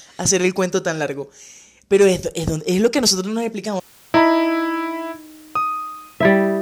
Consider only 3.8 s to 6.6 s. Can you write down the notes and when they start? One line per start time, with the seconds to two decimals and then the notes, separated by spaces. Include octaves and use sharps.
4.14 D#4 E4 B5
5.55 D#6
6.20 G3 E4 E5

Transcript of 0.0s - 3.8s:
hacer el cuento tan largo? Pero es, es, es lo que nosotros nos explicamos.